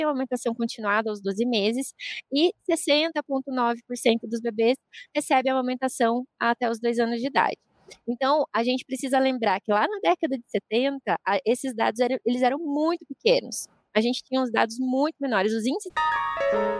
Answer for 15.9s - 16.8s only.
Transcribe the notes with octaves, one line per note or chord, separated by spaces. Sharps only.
A#5 D#6 A6 A#6
C#6 D6 G#6
C#5 E5
G#3 A4 A#5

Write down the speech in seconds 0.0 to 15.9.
amamentação continuada aos 12 meses e 60,9% dos bebês recebem amamentação até os 2 anos de idade. Então, a gente precisa lembrar que lá na década de 70, esses dados eram, eles eram muito pequenos. A gente tinha uns dados muito menores. Os índices